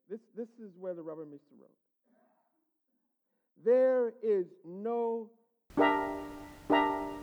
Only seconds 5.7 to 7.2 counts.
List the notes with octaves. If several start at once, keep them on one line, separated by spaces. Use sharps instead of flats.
D4 G4 A#4 E5 A#5
D4 G4 A#4 E5 A#5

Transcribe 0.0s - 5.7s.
This, this is where the rubber meets the road. There is no